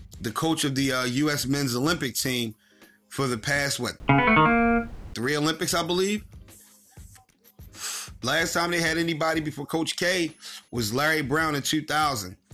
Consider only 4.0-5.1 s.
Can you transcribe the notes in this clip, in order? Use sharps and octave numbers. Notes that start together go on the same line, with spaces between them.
C#3
B3
A3
D#3
A#3